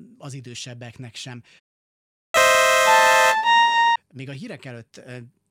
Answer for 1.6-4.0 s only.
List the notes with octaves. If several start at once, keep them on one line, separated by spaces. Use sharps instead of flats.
C5 D#5 E5
A5
A#5